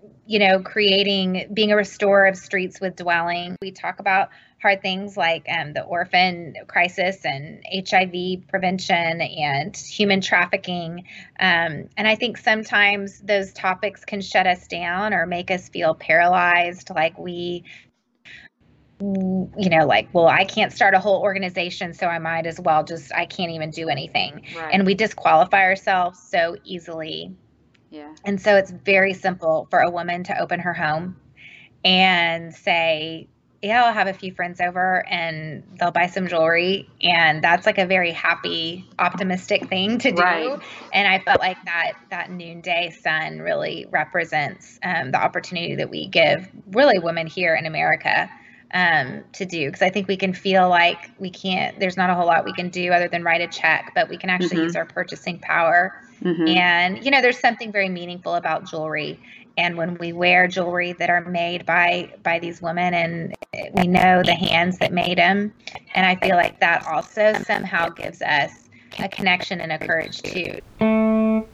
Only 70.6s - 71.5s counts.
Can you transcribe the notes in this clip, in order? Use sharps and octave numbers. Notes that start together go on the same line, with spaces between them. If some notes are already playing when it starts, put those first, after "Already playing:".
A3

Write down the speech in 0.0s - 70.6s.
you know creating being a restorer of streets with dwelling. We talk about hard things like um, the orphan crisis and hiv prevention and human trafficking. Um, and i think sometimes those topics can shut us down or make us feel paralyzed like we you know, like, well, I can't start a whole organization, so I might as well just, I can't even do anything. Right. And we disqualify ourselves so easily. Yeah. And so it's very simple for a woman to open her home and say, yeah, I'll have a few friends over and they'll buy some jewelry. And that's like a very happy, optimistic thing to do. Right. And I felt like that that noonday sun really represents um, the opportunity that we give really women here in America um, to do because I think we can feel like we can't. There's not a whole lot we can do other than write a check, but we can actually mm-hmm. use our purchasing power. Mm-hmm. And you know, there's something very meaningful about jewelry. And when we wear jewelry that are made by by these women, and we know the hands that made them, and I feel like that also somehow gives us a connection and a courage too